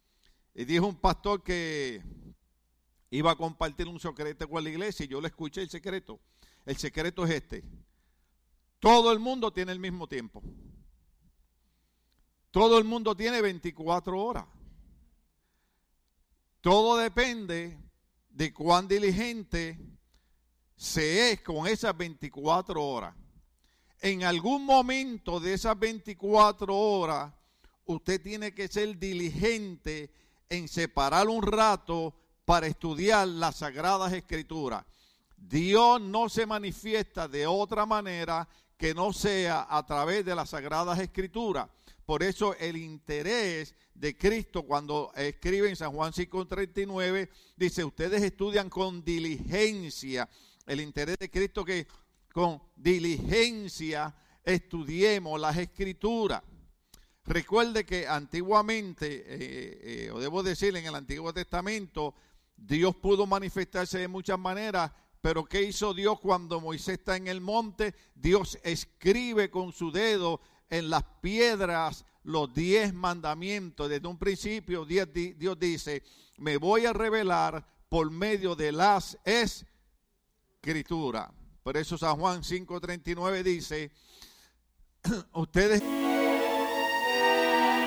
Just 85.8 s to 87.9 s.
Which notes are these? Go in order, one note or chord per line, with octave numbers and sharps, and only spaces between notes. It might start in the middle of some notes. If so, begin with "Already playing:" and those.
Already playing: A#3 C#4 E4
F#5
A5
A#5
B3 E4 G4 A#5
A#5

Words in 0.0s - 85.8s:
Y dijo un pastor que iba a compartir un secreto con la iglesia y yo le escuché el secreto. El secreto es este. Todo el mundo tiene el mismo tiempo. Todo el mundo tiene 24 horas. Todo depende de cuán diligente se es con esas 24 horas. En algún momento de esas 24 horas, usted tiene que ser diligente en separar un rato para estudiar las sagradas escrituras. Dios no se manifiesta de otra manera que no sea a través de las sagradas escrituras. Por eso el interés de Cristo cuando escribe en San Juan 5:39 dice, ustedes estudian con diligencia. El interés de Cristo que con diligencia estudiemos las escrituras. Recuerde que antiguamente, eh, eh, o debo decir en el Antiguo Testamento, Dios pudo manifestarse de muchas maneras, pero ¿qué hizo Dios cuando Moisés está en el monte? Dios escribe con su dedo en las piedras los diez mandamientos. Desde un principio Dios, dice, me voy a revelar por medio de las escrituras. Por eso San Juan 5:39 dice, ustedes